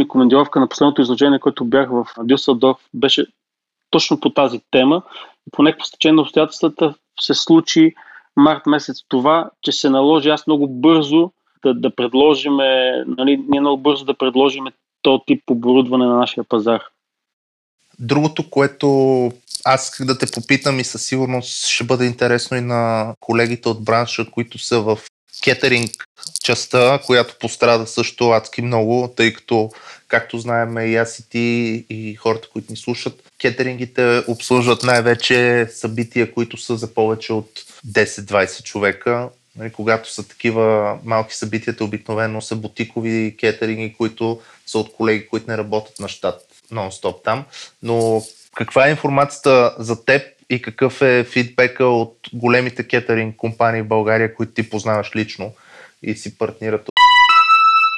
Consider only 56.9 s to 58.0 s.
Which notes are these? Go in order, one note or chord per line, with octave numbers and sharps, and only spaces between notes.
B5
E6